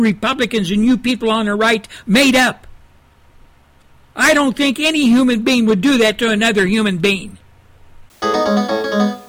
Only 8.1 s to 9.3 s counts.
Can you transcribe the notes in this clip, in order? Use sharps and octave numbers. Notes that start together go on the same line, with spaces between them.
A2 G#4 B4
B3 D#4
G#3 C#4
B3
A2 C#4
C#4
G#3
B3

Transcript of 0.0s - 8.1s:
Republicans and you people on the right made up. I don't think any human being would do that to another human being.